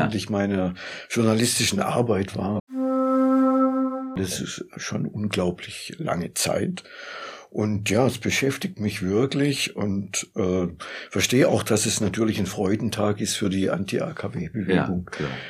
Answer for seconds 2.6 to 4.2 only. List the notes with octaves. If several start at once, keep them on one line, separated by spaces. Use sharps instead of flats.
C4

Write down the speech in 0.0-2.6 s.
eigentlich meiner journalistischen Arbeit war.